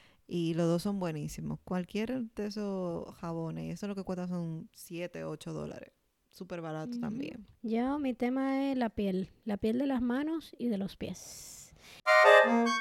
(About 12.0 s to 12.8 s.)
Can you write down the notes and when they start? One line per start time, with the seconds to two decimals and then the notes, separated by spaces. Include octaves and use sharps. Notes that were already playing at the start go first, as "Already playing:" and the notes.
12.07 D#5 F#5 C6 D6 F6
12.24 G#4 C5 D5 D#5 A5
12.45 A#3
12.66 C#6 G6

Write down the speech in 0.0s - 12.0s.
Y los dos son buenísimos. Cualquier de esos jabones, eso lo que cuesta son 7, 8 dólares. Súper barato también. Yo, mi tema es la piel, la piel de las manos y de los pies.